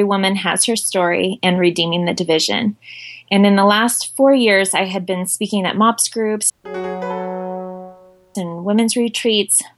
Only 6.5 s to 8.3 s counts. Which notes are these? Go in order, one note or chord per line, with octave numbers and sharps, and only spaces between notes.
F#3 G#4
F#4
G#4
B4
A4